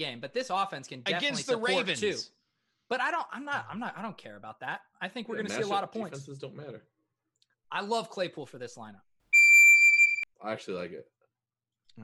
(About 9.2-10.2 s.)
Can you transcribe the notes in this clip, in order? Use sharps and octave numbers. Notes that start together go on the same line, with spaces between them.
D7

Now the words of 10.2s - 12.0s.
I actually like it. All